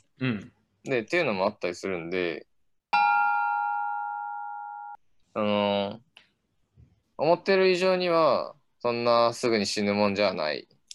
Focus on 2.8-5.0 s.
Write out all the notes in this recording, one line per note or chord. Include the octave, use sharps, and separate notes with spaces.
G#5 A#5 F6